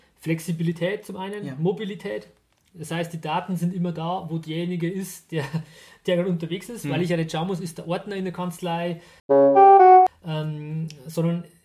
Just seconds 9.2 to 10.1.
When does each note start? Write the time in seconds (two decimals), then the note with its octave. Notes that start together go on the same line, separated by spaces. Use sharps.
9.30 C#3
9.55 G4
9.79 F#4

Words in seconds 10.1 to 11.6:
ähm, sondern